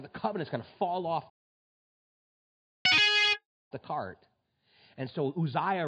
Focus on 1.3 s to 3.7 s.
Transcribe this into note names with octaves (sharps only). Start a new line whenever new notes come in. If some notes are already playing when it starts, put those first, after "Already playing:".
F#5
D#4
G#4